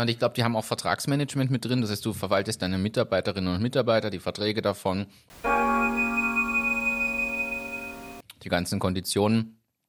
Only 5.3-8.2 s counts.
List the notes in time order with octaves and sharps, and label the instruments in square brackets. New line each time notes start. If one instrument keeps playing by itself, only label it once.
[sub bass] F1 [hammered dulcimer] A#3 C#4 G4 [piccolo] D#7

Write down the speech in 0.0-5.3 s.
Und ich glaube, die haben auch Vertragsmanagement mit drin. Das heißt, du verwaltest deine Mitarbeiterinnen und Mitarbeiter, die Verträge davon,